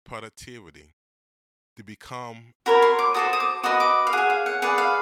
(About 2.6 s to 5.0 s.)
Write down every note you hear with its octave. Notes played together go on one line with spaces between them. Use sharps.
F#4 A#4 C#5 B5
C6
D6
F#4 A4 C5 D#6
D#6
D6
F#4 B4 D#5 D#6
D6
F5
G#4 C#5 F#5
F5
F#5
G#4 B4 D5 F#5
F5